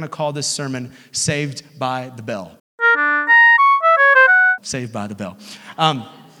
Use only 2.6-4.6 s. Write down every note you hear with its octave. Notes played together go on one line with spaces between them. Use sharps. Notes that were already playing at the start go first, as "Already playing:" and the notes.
A#4
D4
A#5
C#6
E5
C#5
C5
F#5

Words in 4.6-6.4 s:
Saved by the Bell. Um,